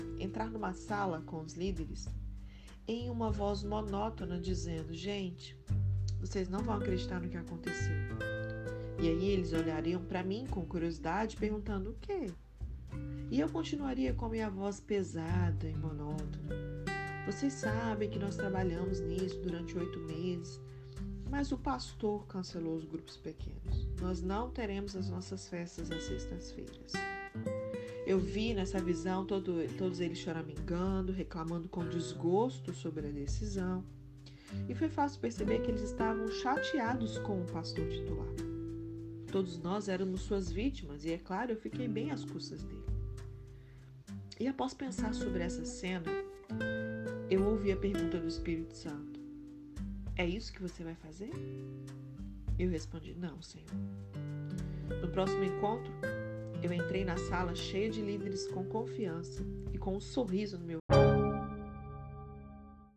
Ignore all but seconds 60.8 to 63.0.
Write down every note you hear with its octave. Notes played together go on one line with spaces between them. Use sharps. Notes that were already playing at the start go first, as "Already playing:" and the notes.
G#1 D2 C#3 G#3 G5 D6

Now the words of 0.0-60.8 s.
entrar numa sala com os líderes em uma voz monótona dizendo: Gente, vocês não vão acreditar no que aconteceu. E aí eles olhariam para mim com curiosidade, perguntando o quê? E eu continuaria com a minha voz pesada e monótona. Vocês sabem que nós trabalhamos nisso durante oito meses mas o pastor cancelou os grupos pequenos. Nós não teremos as nossas festas às sextas-feiras. Eu vi nessa visão todo, todos eles choramingando, reclamando com desgosto sobre a decisão. E foi fácil perceber que eles estavam chateados com o pastor titular. Todos nós éramos suas vítimas, e é claro, eu fiquei bem às custas dele. E após pensar sobre essa cena, eu ouvi a pergunta do Espírito Santo: é isso que você vai fazer? Eu respondi: Não, Senhor. No próximo encontro, eu entrei na sala cheia de líderes com confiança e com um sorriso no meu